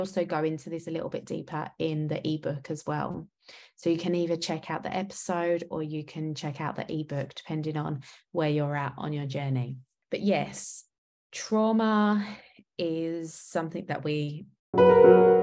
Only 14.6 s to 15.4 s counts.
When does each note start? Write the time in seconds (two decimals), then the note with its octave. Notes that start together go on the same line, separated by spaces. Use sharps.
14.74 F#3 B4
14.89 A#4
15.04 F#3